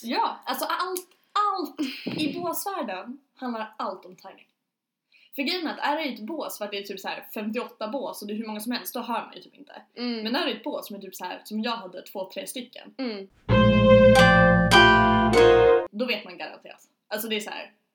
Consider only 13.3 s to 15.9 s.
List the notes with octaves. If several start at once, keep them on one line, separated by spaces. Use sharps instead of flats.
A#1 A2 G#3 C5
F3 D5 G5
A3 F4 G4 B4 G5
D#4 F4 A#4 C5 C#5 F#5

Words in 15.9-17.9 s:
då vet man garanterat. Alltså det är så här,